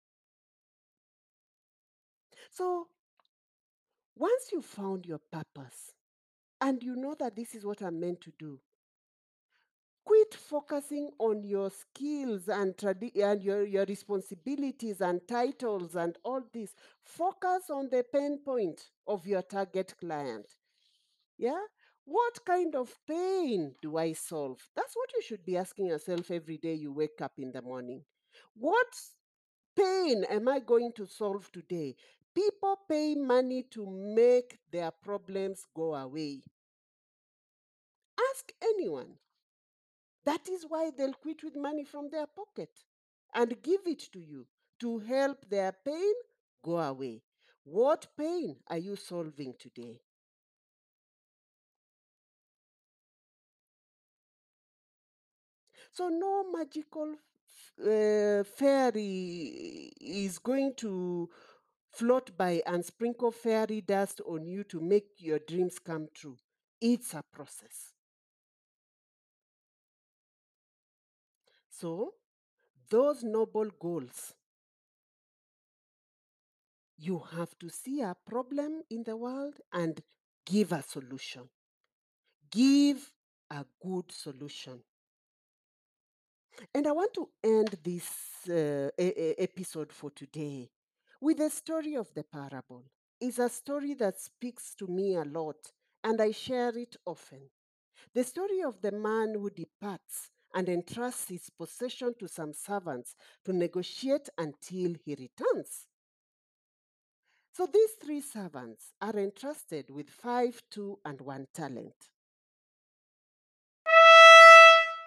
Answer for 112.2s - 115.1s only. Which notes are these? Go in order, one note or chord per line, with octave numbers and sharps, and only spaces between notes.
E5